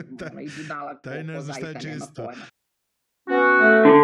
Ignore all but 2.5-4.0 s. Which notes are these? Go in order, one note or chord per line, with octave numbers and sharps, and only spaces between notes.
B3 C#4 F#4
A3
D3